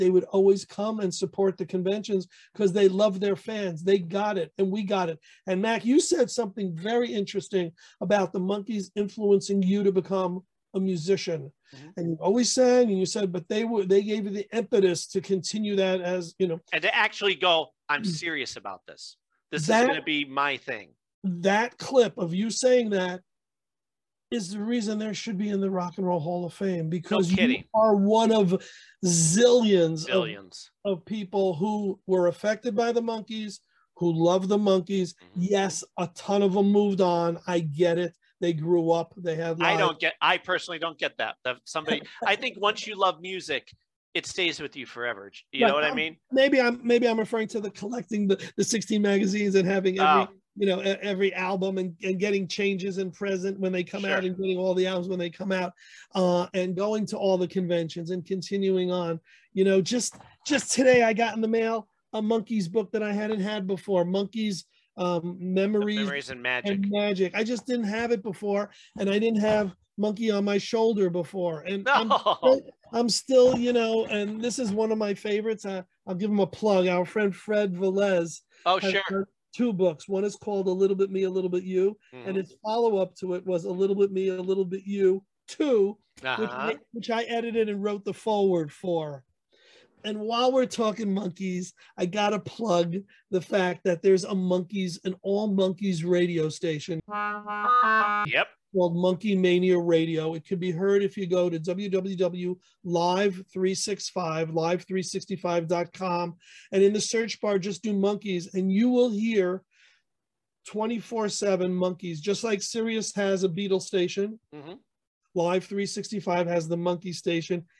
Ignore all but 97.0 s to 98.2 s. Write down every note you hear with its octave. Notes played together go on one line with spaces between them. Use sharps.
G#3
G#3
B3
A3
G#3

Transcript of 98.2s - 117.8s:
Yep. Called Monkee Mania Radio. It can be heard if you go to www.live365, live365.com, and in the search bar, just do monkeys, and you will hear 24 7 Monkees, just like Sirius has a Beatle station. Mhm. Live 365 has the Monkee station.